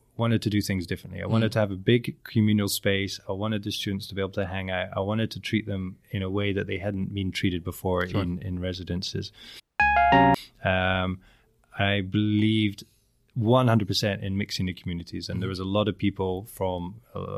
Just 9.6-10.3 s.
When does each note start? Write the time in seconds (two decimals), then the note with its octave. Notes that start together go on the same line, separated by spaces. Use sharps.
9.80 C#2 G#5
9.96 F5
10.12 C3 F#3 C#4 A#5